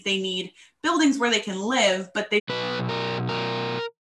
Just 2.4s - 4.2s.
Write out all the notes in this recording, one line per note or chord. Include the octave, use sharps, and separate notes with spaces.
B2 F#3 B4
A#4
A#4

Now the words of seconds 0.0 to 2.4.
They need buildings where they can live but they